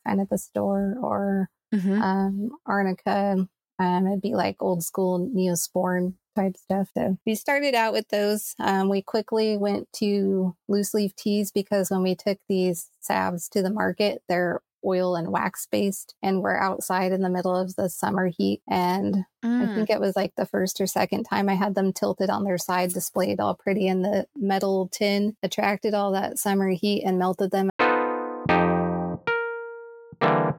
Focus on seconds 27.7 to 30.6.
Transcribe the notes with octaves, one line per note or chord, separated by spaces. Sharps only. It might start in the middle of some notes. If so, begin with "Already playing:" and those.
B3 D#4 F4 A4 B4 C5
F2 D#4 G4 A5
A#4
D3 E3 G3 A#3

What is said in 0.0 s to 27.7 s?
find at the store, or mm-hmm. um, arnica. Um, it'd be like old school neosporin type stuff. So we started out with those. Um, we quickly went to loose leaf teas because when we took these salves to the market, they're oil and wax based and we're outside in the middle of the summer heat and mm. i think it was like the first or second time i had them tilted on their side displayed all pretty in the metal tin attracted all that summer heat and melted them